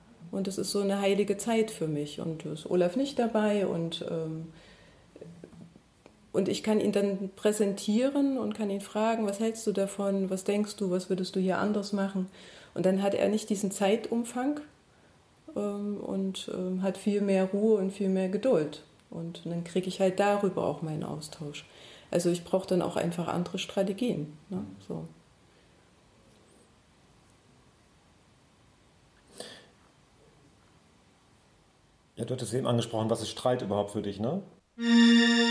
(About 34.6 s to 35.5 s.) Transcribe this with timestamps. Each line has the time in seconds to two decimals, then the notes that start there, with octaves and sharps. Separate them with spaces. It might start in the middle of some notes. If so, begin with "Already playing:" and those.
34.76 A#3 A#5 A6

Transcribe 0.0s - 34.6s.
Und es ist so eine heilige Zeit für mich. Und ist Olaf nicht dabei und, ähm, und ich kann ihn dann präsentieren und kann ihn fragen, was hältst du davon, was denkst du, was würdest du hier anders machen? Und dann hat er nicht diesen Zeitumfang ähm, und ähm, hat viel mehr Ruhe und viel mehr Geduld. Und dann kriege ich halt darüber auch meinen Austausch. Also ich brauche dann auch einfach andere Strategien. Ne? So. Ja, du hattest eben angesprochen, was ist Streit überhaupt für dich, ne?